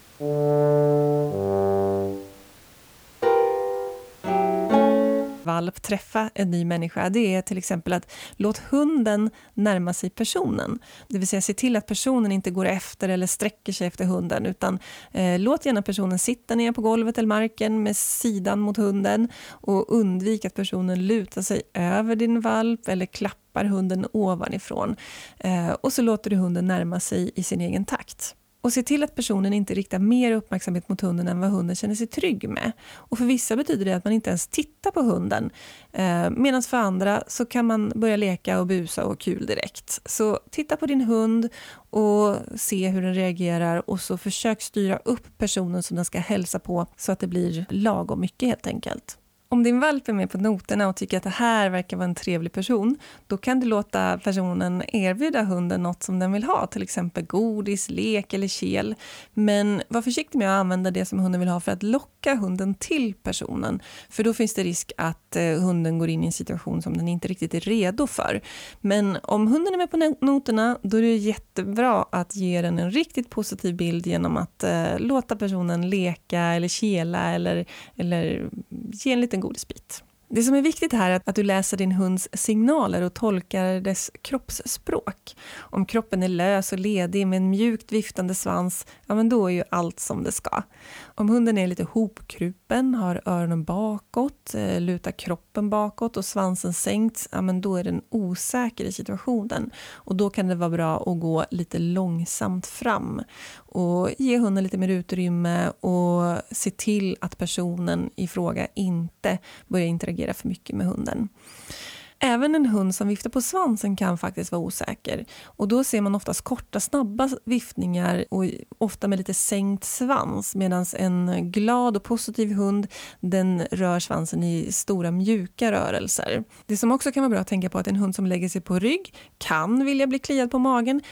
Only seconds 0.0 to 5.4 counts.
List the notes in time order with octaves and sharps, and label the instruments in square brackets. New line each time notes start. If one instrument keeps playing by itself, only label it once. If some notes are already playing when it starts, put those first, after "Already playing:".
[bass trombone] D3
G2
[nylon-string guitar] F4 G4 A#4 B4
F#3 E4 G4
A3 C#4 C#5 G#5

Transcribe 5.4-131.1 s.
valp träffa en ny människa, det är till exempel att låt hunden närma sig personen. Det vill säga se till att personen inte går efter eller sträcker sig efter hunden, utan eh, låt gärna personen sitta ner på golvet eller marken med sidan mot hunden och undvik att personen lutar sig över din valp eller klappar hunden ovanifrån. Eh, och så låter du hunden närma sig i sin egen takt. Och se till att personen inte riktar mer uppmärksamhet mot hunden än vad hunden känner sig trygg med. Och för vissa betyder det att man inte ens tittar på hunden. Eh, Medan för andra så kan man börja leka och busa och kul direkt. Så titta på din hund och se hur den reagerar och så försök styra upp personen som den ska hälsa på så att det blir lagom mycket helt enkelt. Om din valp är med på noterna och tycker att det här verkar vara en trevlig person, då kan du låta personen erbjuda hunden något som den vill ha, till exempel godis, lek eller kel. Men var försiktig med att använda det som hunden vill ha för att locka hunden till personen, för då finns det risk att eh, hunden går in i en situation som den inte riktigt är redo för. Men om hunden är med på noterna, då är det jättebra att ge den en riktigt positiv bild genom att eh, låta personen leka eller kela eller, eller ge en liten godisbit. Det som är viktigt här är att du läser din hunds signaler och tolkar dess kroppsspråk. Om kroppen är lös och ledig med en mjukt viftande svans, ja men då är ju allt som det ska. Om hunden är lite hopkrupen, har öronen bakåt, eh, lutar kroppen bakåt och svansen sänkt, ja men då är den osäker i situationen. Och då kan det vara bra att gå lite långsamt fram och ge hunden lite mer utrymme och se till att personen i fråga inte börjar interagera för mycket med hunden. Även en hund som viftar på svansen kan faktiskt vara osäker. Och då ser man oftast korta, snabba viftningar och ofta med lite sänkt svans. Medan en glad och positiv hund, den rör svansen i stora mjuka rörelser. Det som också kan vara bra att tänka på är att en hund som lägger sig på rygg kan vilja bli kliad på magen.